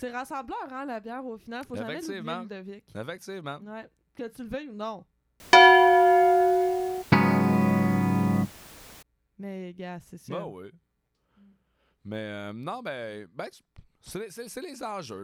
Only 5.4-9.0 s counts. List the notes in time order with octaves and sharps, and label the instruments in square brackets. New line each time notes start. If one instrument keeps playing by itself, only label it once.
[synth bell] F#4 [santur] F5 F#5
[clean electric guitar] C#2 G#2 F#3 G#3 B3 C#4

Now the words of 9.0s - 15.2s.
Mais, gars, c'est ça. Ben oui. Mais euh, non, ben, ben tu- c'est les- enjeux.